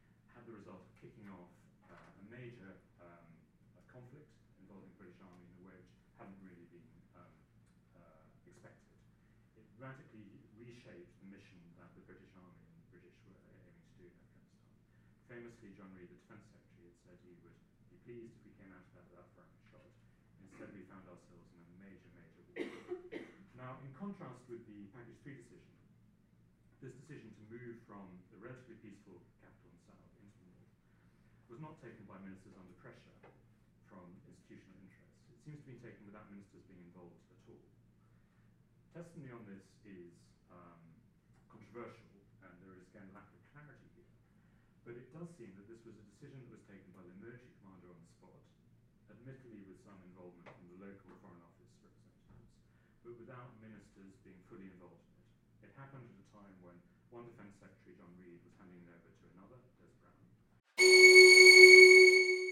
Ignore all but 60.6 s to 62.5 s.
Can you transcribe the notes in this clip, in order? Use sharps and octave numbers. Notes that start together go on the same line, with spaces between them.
F#4 C#7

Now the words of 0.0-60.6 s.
had the result of kicking off uh, a major um, a conflict involving the British Army in a way which hadn't really been um, uh, expected. It radically reshaped the mission that the British Army and the British were aiming to do in Afghanistan. Famously, John Reid, the Defence Secretary, had said he would be pleased if we came out of that without firing a shot. Instead, we found ourselves in a major, major war. now, in contrast with the Package 3 decision, this decision to move from the relatively peaceful capital in south into the north was not taken by ministers under pressure from institutional interests. It seems to be taken without ministers being involved at all. Testimony on this is um, controversial, and there is again lack of clarity. But it does seem that this was a decision that was taken by the military commander on the spot, admittedly with some involvement from the local Foreign Office representatives, but without ministers being fully involved in it. It happened at a time when one Defence Secretary, John Reid, was handing it over to another, Des Browne,